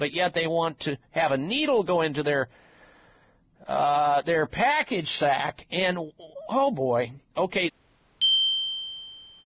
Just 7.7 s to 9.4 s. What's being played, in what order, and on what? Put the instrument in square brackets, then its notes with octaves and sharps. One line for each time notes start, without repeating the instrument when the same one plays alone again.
[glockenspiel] G7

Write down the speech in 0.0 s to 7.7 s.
But yet they want to have a needle go into their uh, their package sack and oh boy. Okay,